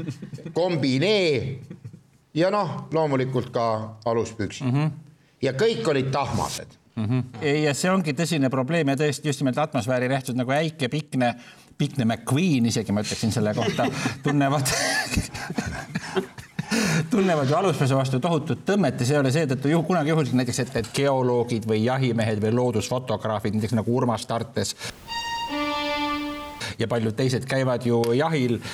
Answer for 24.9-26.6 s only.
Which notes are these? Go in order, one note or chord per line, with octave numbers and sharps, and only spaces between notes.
A#5
D4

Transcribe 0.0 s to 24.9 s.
kombinee ja noh, loomulikult ka aluspüksid mm. -hmm. ja kõik olid tahmased. ei, ja see ongi tõsine probleem ja tõesti just nimelt atmosfääri nähtud nagu äike pikne, pikne McQueen isegi ma ütleksin selle kohta, tunnevad tunnevad ju aluspesu vastu tohutut tõmmet ja see ei ole seetõttu juhu, kunagi juhuslik. Näiteks, et need geoloogid või jahimehed või loodusfotograafid, näiteks nagu Urmas Tartes